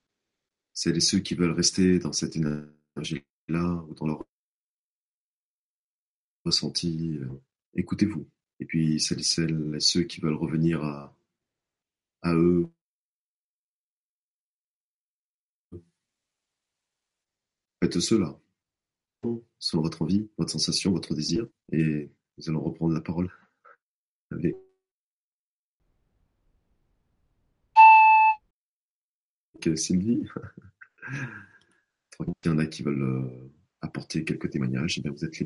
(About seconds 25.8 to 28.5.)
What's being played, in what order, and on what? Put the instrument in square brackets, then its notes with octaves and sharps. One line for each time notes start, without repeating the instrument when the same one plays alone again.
[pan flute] A5